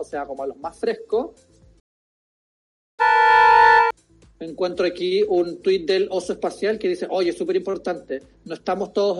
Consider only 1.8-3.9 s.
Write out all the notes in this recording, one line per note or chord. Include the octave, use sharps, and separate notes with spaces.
A#4 B4 A5